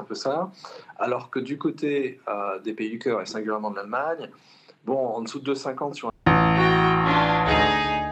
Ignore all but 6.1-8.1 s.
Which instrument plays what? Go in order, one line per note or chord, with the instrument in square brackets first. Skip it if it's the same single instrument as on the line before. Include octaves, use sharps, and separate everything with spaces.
[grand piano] A1
[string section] F#4 G5 A#5
C#4 D4 F4
D2 D#4 G#4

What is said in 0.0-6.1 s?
peu ça. Alors que du côté des pays du cœur et singulièrement de l'Allemagne, bon, en dessous de 2,50 sur